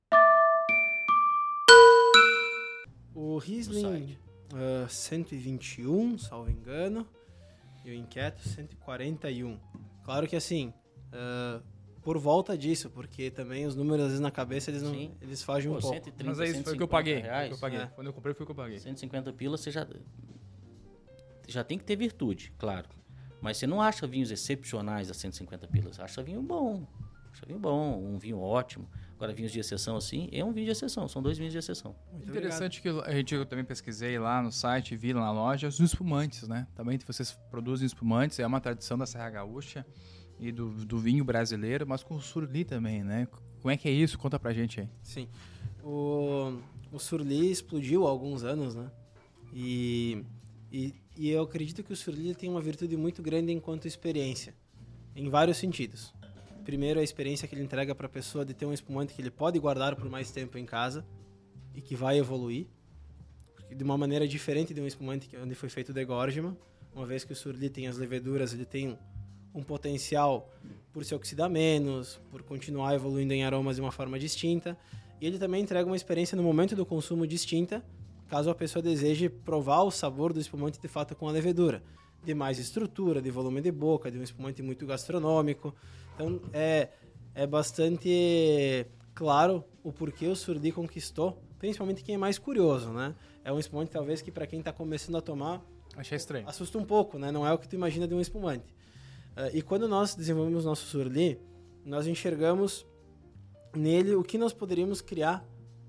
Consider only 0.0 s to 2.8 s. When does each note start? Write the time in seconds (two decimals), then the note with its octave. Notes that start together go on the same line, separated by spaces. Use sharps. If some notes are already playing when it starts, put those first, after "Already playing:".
0.12 E5 D6 A6
0.69 D7
1.08 D6
1.68 A#4 B5 F#6
2.14 E6 F#6 D7 E7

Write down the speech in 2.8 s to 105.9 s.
O Riesling site. ah, 121, salvo engano, e o Inquieto 141. Claro que assim, ah, por volta disso, porque também os números às vezes na cabeça eles não, Sim. eles fogem um Pô, pouco. 130, Mas é isso, foi o que eu 150 paguei. Reais. que eu paguei. É. Quando eu comprei, foi o que eu paguei. 150 pilas, você já já tem que ter virtude, claro. Mas você não acha vinhos excepcionais a 150 pilas, acha vinho bom. Acha vinho bom, um vinho ótimo. Agora vinhos de exceção assim, é um vinho de exceção, são dois vinhos de exceção. Muito Interessante que a gente eu também pesquisei lá no site, vi lá na loja, os espumantes, né? Também vocês produzem espumantes, é uma tradição da Serra Gaúcha e do, do vinho brasileiro, mas com o surli também, né? Como é que é isso? Conta pra gente aí. Sim. O, o Surly explodiu há alguns anos, né? E, e, e eu acredito que o Surly tem uma virtude muito grande enquanto experiência, em vários sentidos. Primeiro, a experiência que ele entrega para a pessoa de ter um espumante que ele pode guardar por mais tempo em casa e que vai evoluir, de uma maneira diferente de um espumante onde foi feito degorgement, uma vez que o Surly tem as leveduras, ele tem um potencial por se oxidar menos, por continuar evoluindo em aromas de uma forma distinta, e ele também entrega uma experiência no momento do consumo distinta, caso a pessoa deseje provar o sabor do espumante de fato com a levedura, de mais estrutura, de volume de boca, de um espumante muito gastronômico. Então é é bastante claro o porquê o Surdi conquistou, principalmente quem é mais curioso, né? É um espumante talvez que para quem está começando a tomar Achei estranho. assusta um pouco, né? Não é o que tu imagina de um espumante. Eh, e quando nós desenvolvemos nosso surli, nós enxergamos nele o que nós poderíamos criar